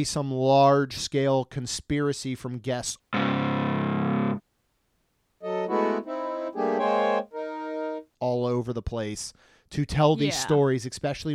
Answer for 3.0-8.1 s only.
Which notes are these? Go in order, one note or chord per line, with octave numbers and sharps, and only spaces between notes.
G#2 C#3
F#3 A4 D#5
G#3 A3 B3 E4 F#4
C4 D#4 E4
G3 A3 A#3 D4 G4 G#4
G#3 A#3 G#4 C5 C#5 G5
D#4 A#4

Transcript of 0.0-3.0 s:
some large scale conspiracy from guests